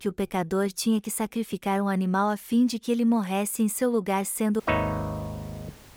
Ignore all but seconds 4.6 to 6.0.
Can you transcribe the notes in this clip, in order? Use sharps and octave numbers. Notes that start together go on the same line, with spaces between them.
G#1 D#2 D#4 B4 C#5 E5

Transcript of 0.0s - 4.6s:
que o pecador tinha que sacrificar um animal a fim de que ele morresse em seu lugar, sendo